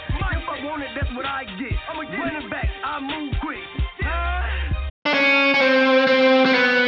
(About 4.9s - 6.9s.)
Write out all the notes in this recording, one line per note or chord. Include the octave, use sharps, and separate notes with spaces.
D4
C#4
C#4
C4
C4
C4
B3